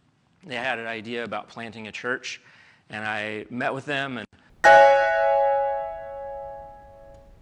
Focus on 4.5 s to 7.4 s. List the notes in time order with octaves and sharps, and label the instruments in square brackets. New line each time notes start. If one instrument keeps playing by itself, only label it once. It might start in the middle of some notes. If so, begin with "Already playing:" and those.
[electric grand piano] C#5 E5 G#5 F#6 A#6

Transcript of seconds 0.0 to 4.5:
They had an idea about planting a church, and I met with them, and